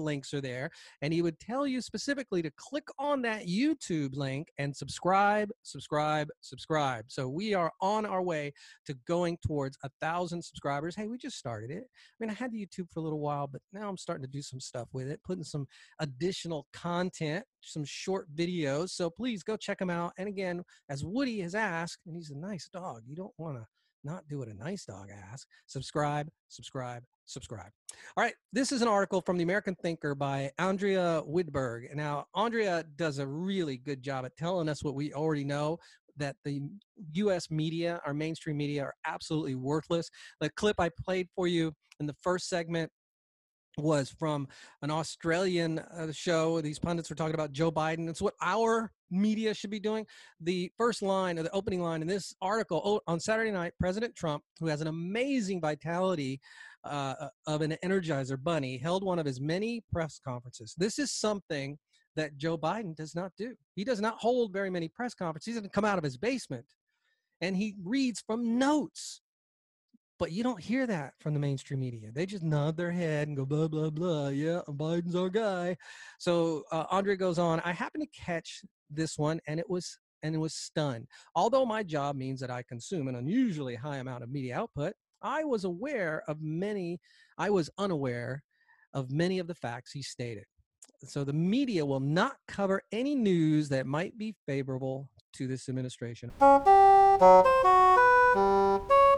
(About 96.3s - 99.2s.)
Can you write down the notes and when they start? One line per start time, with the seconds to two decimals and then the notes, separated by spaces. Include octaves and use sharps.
96.41 C#4
96.66 G4
97.21 F#3
97.45 C5
97.64 F#4
97.96 B4
98.34 G3
98.90 C#5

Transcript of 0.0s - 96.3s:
links are there and he would tell you specifically to click on that youtube link and subscribe subscribe subscribe. So we are on our way to going towards a thousand subscribers. Hey we just started it. I mean i had the youtube for a little while but now i'm starting to do some stuff with it putting some additional content some short videos. So please go check them out. And again, as Woody has asked, and he's a nice dog, you don't want to not do what a nice dog asks. Subscribe, subscribe, subscribe. All right, this is an article from the American Thinker by Andrea Widburg. Now, Andrea does a really good job at telling us what we already know that the US media, our mainstream media, are absolutely worthless. The clip I played for you in the first segment was from an Australian uh, show. These pundits were talking about Joe Biden. It's what our media should be doing. The first line or the opening line in this article oh, on Saturday night, President Trump, who has an amazing vitality uh, uh, of an energizer bunny, held one of his many press conferences. This is something that Joe Biden does not do. He does not hold very many press conferences. He doesn't come out of his basement and he reads from notes. But you don't hear that from the mainstream media. They just nod their head and go blah blah blah. Yeah, Biden's our guy. So uh, Andrea goes on. I happened to catch this one, and it was and it was stunned. Although my job means that I consume an unusually high amount of media output, I was aware of many. I was unaware of many of the facts he stated. So the media will not cover any news that might be favorable to this administration.